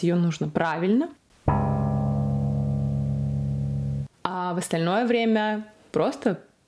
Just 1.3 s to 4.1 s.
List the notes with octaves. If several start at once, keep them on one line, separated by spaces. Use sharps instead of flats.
C#2 G2 C3